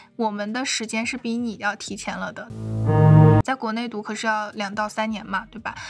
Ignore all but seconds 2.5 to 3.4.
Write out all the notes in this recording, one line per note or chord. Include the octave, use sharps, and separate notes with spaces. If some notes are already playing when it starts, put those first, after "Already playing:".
Already playing: A1 A2
D#3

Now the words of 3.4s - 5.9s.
在国内读可是要两到三年嘛，对吧？